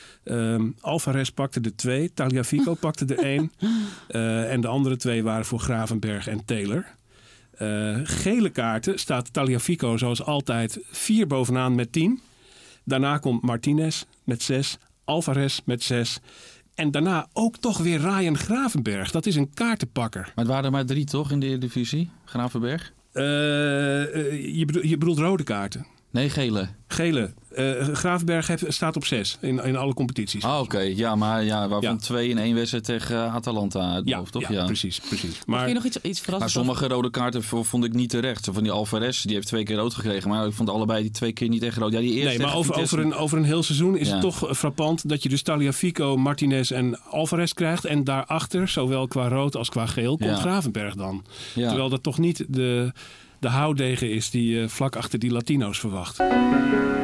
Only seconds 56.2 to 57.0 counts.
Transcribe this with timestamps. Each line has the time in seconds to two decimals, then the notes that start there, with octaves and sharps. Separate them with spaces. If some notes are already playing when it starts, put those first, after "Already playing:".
Already playing: C#4 F#4
56.31 B3
56.52 C#3
56.72 G#3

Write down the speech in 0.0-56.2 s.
Ehm Alvarez pakte er twee. Tagliafico pakte er één. Eh, en de andere twee waren voor Gravenberg en Taylor. Eh, gele kaarten staat Tagliafico zoals altijd vier bovenaan met tien. Daarna komt Martinez met zes. Alvarez met zes. En daarna ook toch weer Ryan Gravenberg. Dat is een kaartenpakker. Maar het waren er maar drie toch in de divisie, Gravenberg? Eh, je, bedoelt, je bedoelt rode kaarten. Nee, gele. Gele. Eh, Gravenberg heeft, staat op zes in, in alle competities. Ah, oké. Ja, maar ja, waarvan Ja. twee in één wedstrijd tegen eh, Atalanta uit mijn ja, hoofd, toch? ja, precies. precies. Mag Maar je nog iets, iets Maar sommige rode kaarten vond ik niet terecht. Zo van die Alvarez, die heeft twee keer rood gekregen. Maar ik vond allebei die twee keer niet echt rood. Ja, die eerste Nee, maar over, over, een, over een heel seizoen is Ja. het toch frappant dat je dus Taliafico, Martinez en Alvarez krijgt. En daarachter, zowel qua rood als qua geel, komt Ja. Gravenberg dan. Ja. Terwijl dat toch niet de, de houdegen is die je vlak achter die Latino's verwacht.